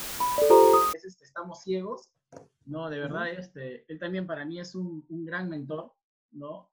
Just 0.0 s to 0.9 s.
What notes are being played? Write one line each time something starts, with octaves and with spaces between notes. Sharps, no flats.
B5
A4 D5
F4 G4 A4 C5 A#5
D#6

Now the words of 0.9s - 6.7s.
es este, Estamos ciegos. No, de verdad, este, él también para mí es un, un gran mentor, ¿no?